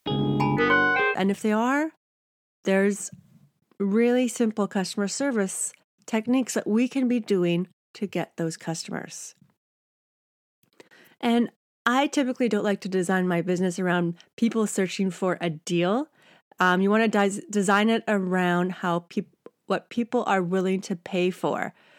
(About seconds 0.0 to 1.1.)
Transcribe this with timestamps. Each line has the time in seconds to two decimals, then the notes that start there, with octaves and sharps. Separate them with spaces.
0.07 G#1 C#2 G#4
0.19 G1
0.40 G#5 A5 B5
0.58 B3 A#4
0.70 C#5 F#5 C6
0.96 G#4 C5 G5